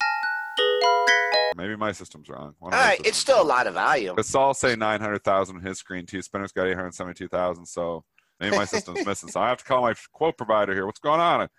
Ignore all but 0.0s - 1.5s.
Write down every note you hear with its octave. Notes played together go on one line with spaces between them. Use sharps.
G#5 A5 F6 A#6
F#6
G#4 B4 D#6 A#6 F#7 G7
F5 B5 F6
F#6 G#6 A#6 B6 C#7 G7
B4 D#5 G#5